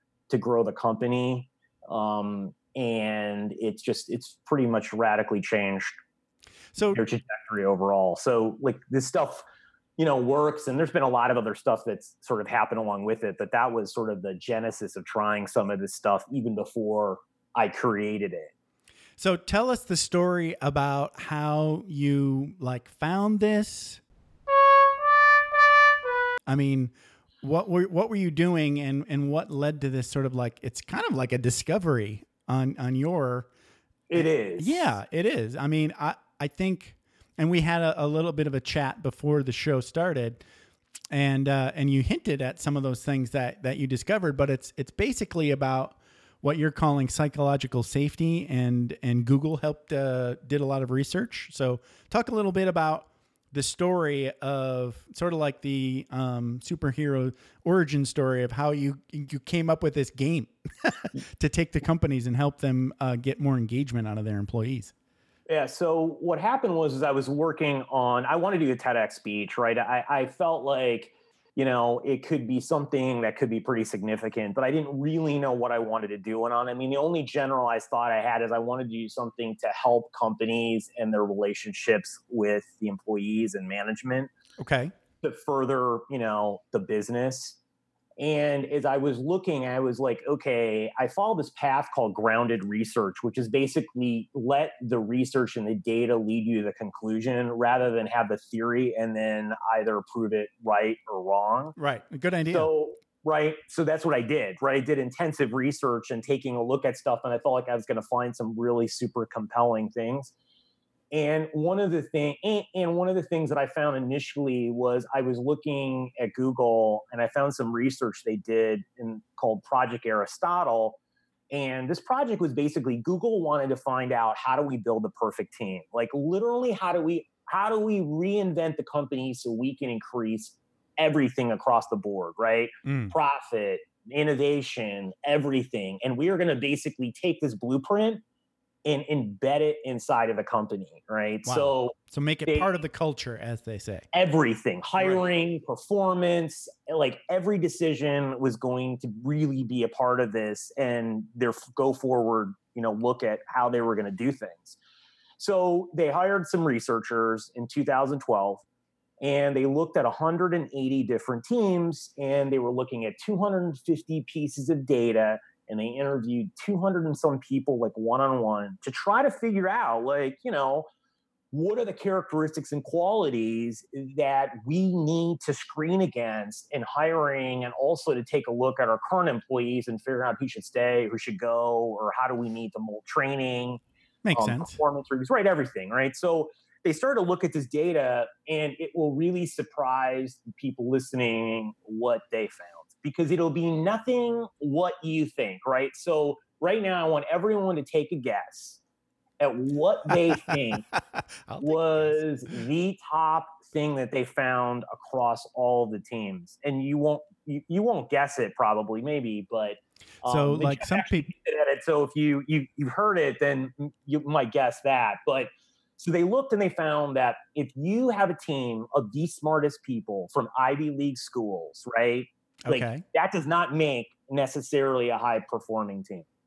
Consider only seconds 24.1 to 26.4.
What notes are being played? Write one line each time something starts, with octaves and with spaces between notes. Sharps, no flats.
C#5
D5
D5
B4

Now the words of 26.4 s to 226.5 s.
I mean, what were what were you doing and and what led to this sort of like it's kind of like a discovery on on your It is. Yeah, it is. I mean, I I think and we had a, a little bit of a chat before the show started and uh, and you hinted at some of those things that that you discovered, but it's it's basically about what you're calling psychological safety, and and Google helped uh, did a lot of research. So talk a little bit about the story of sort of like the um, superhero origin story of how you you came up with this game to take the companies and help them uh, get more engagement out of their employees. Yeah. So what happened was, is I was working on. I wanted to do a TEDx speech, right? I, I felt like, you know, it could be something that could be pretty significant, but I didn't really know what I wanted to do And on. I mean, the only generalized thought I had is I wanted to do something to help companies and their relationships with the employees and management Okay. to further, you know, the business. And as I was looking, I was like, okay, I follow this path called grounded research, which is basically let the research and the data lead you to the conclusion rather than have the theory and then either prove it right or wrong. Right. A good idea. So, right. So that's what I did, right? I did intensive research and taking a look at stuff, and I felt like I was going to find some really super compelling things. And one of the thing, and, and one of the things that I found initially was I was looking at Google, and I found some research they did in called Project Aristotle. And this project was basically Google wanted to find out how do we build the perfect team, like literally how do we how do we reinvent the company so we can increase everything across the board, right? Mm. Profit, innovation, everything. And we are going to basically take this blueprint and embed it inside of the company, right? Wow. So So make it they- part of the culture, as they say. everything, hiring, performance, like every decision was going to really be a part of this and their go forward, you know, look at how they were going to do things. So they hired some researchers in 2012 and they looked at 180 different teams and they were looking at 250 pieces of data and they interviewed 200 and some people like one on one to try to figure out like, you know, what are the characteristics and qualities that we need to screen against in hiring and also to take a look at our current employees and figure out who should stay, who should go, or how do we need to mold training, Makes um, sense. performance reviews, right? Everything, right? So they started to look at this data and it will really surprise people listening what they found because it'll be nothing what you think, right? So right now, I want everyone to take a guess at what they think was the top thing that they found across all the teams and you won't you, you won't guess it probably maybe but So, um, like, some people it so if you you you've heard it then you might guess that but so they looked and they found that if you have a team of the smartest people from Ivy League schools right like Okay. that does not make necessarily a high performing team